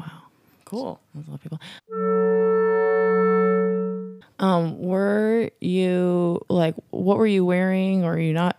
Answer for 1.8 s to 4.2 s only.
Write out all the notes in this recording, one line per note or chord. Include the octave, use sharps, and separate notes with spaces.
F#3 A4